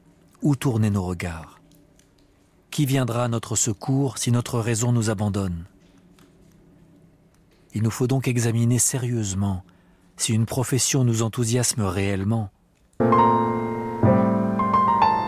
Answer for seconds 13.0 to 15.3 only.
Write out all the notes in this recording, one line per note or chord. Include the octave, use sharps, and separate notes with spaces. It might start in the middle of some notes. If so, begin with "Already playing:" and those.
Already playing: A#2 A3 C4
C6
A#5
A2 G3 C4
C6
C6
A#5
A5